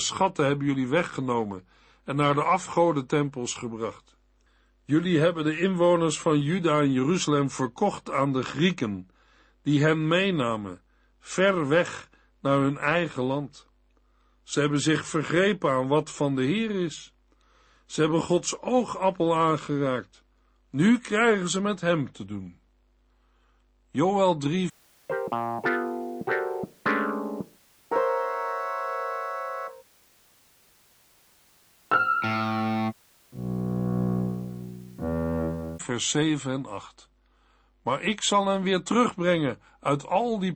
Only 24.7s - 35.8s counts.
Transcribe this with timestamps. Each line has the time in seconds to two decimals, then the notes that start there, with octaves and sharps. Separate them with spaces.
25.10 G4 A#4 C5
25.32 A#2
25.64 B3 F4 G4 A4
26.27 F#4 G4 A4 A#4 C5 D5
26.85 G#3 A3 C#4 D4 G4 B4
27.91 A#4 C5 C#5 E5 F#5
31.91 E6 F6
32.24 A2
33.35 B1
35.00 E2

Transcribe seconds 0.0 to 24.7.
schatten hebben jullie weggenomen en naar de afgodentempels gebracht. Jullie hebben de inwoners van Juda en Jeruzalem verkocht aan de Grieken, die hen meenamen, ver weg naar hun eigen land. Ze hebben zich vergrepen aan wat van de Heer is. Ze hebben Gods oogappel aangeraakt. Nu krijgen ze met hem te doen. Joel 3,